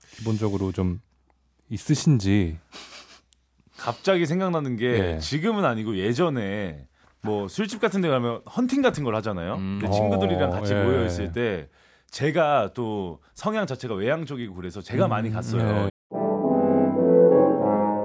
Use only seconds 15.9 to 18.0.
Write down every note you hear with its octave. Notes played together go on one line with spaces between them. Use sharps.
B1 E2 G2 E3 G3 A3
G2 E3 G#3 B3 C4
F3 F#3 A3 C4 B4
F#1 C2 C4 D#4 G#4 C#5
G#2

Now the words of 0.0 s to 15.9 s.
기본적으로 좀 있으신지. 갑자기 생각나는 게 예. 지금은 아니고 예전에 뭐 술집 같은 데 가면 헌팅 같은 걸 하잖아요. 음. 친구들이랑 같이 어, 예. 모여 있을 때 제가 또 성향 자체가 외향 쪽이고 그래서 제가 많이 갔어요.